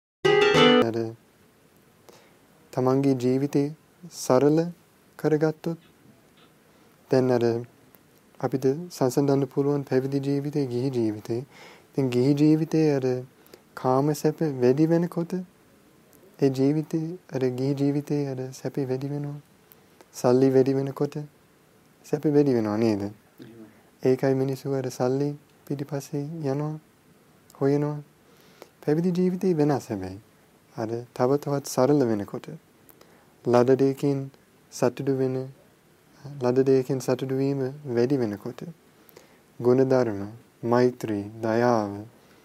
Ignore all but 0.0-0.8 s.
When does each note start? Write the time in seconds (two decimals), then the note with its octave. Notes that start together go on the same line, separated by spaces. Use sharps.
0.25 G4 G#4
0.41 A#4 A5
0.54 B3 D4 A4 D5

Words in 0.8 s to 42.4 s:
අර තමන්ගේ ජීවිතේ සරල කරගත්තොත් දැන් අර අපිට සංසන්දන්න පුළුවන් පැවිදි ජීවිතේ ගිහි ජීවිතේ. ඉතින් ගිහි ජීවිතේ අර කාම සැප වැඩි වෙනකොට ඒ ජීවිතේ අර ගිහි ජීවිතේ අර සැපේ වැඩි වෙනවා. සල්ලි වැඩි වෙනකොට සැප වැඩි වෙනවා නේද? ඒකයි මිනිස්සු අර සල්ලි පිටිපස්සේ යනවා හොයනවා. පැවිදි ජීවිතේ වෙනස් හැබැයි. අර තව තවත් සරල වෙනකොට ලද දෙයකින් සතුටු වෙන ලද දෙයකින් සතුටු වීම වැඩි වෙනකොට ගුණධර්ම මෛත්‍රී දයාව